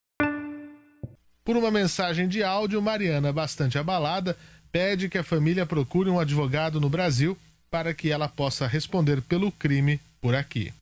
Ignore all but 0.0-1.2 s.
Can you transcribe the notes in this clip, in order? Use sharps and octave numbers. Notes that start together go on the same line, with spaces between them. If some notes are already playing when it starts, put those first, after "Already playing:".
D4 A5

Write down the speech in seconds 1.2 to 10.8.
Por uma mensagem de áudio, Mariana, bastante abalada, pede que a família procure um advogado no Brasil para que ela possa responder pelo crime por aqui.